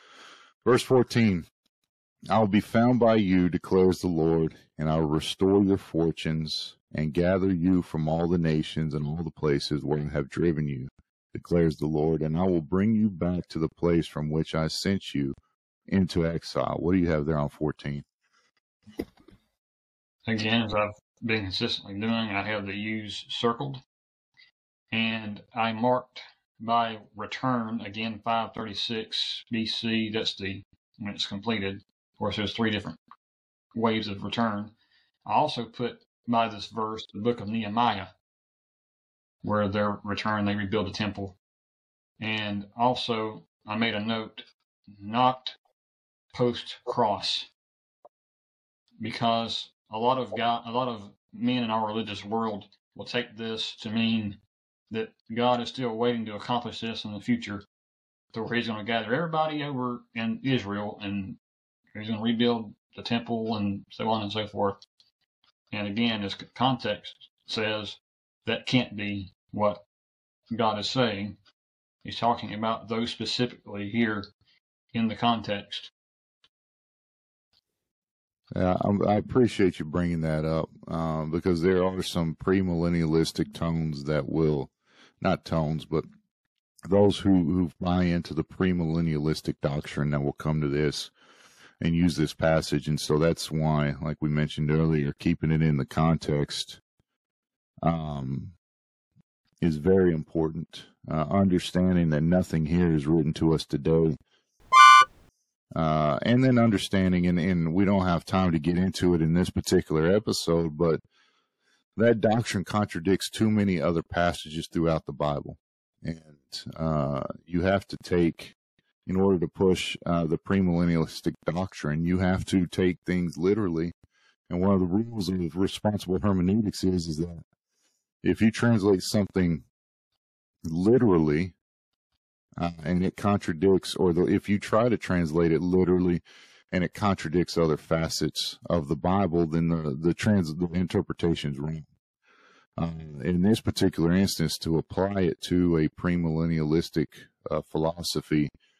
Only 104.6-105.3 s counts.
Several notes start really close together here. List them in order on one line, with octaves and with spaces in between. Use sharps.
C6 D6 F#6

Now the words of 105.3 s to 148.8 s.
uh, and then understanding, and, and we don't have time to get into it in this particular episode, but that doctrine contradicts too many other passages throughout the Bible. And uh, you have to take, in order to push uh, the premillennialistic doctrine, you have to take things literally. And one of the rules of responsible hermeneutics is, is that if you translate something literally, uh, and it contradicts, or the, if you try to translate it literally, and it contradicts other facets of the Bible, then the the trans the interpretation is wrong. Uh, in this particular instance, to apply it to a premillennialistic uh, philosophy,